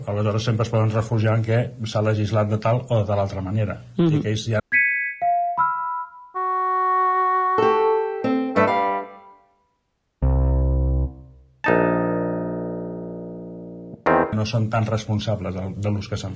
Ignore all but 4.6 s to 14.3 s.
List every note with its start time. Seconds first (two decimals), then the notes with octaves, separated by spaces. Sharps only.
4.72 G#6 B6 C#7 D#7
5.22 F5
5.57 B5 E6 F6
6.36 F#4
7.58 G4 A4
8.24 C4
8.56 G2 A3 B4 E5
8.67 G3 F5
10.22 C2
11.64 A#1 D#4 A5
14.06 E2 D#3 C4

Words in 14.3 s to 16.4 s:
no són tan responsables de, de l'ús que se'n